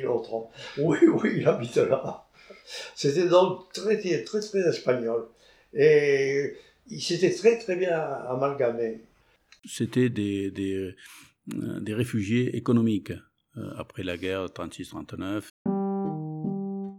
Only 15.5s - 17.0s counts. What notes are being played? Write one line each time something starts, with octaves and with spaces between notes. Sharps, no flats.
G3
D#3
G3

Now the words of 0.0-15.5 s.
dit l'autre. Oui, oui, il habite là. C'était donc très, très, très, espagnol. Et il s'était très, très bien amalgamé. C'était des, des, euh, des, réfugiés économiques. Euh, après la guerre 36-39,